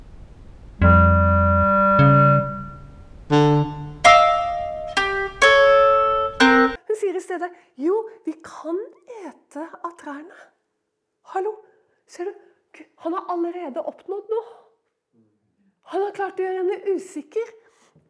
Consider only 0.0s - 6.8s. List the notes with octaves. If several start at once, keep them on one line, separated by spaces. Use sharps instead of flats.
F2 G3
C#3
D3
D#5 F5 D6 E6
G4
A4 C#5
C4 A#4 F#6